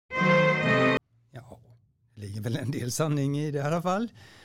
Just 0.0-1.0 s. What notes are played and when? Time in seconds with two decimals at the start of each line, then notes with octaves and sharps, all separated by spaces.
0.15 D#3 F#3 A3 C5
0.62 C3 E3 A3 D#5